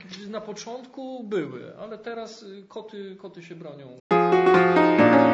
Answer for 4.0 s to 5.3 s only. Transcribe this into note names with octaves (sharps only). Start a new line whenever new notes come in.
F3 G#4
F#4
F#4
F3 F4
D#4
A#2 D4
C#4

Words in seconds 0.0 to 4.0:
na początku były, ale teraz y, koty, koty się bronią.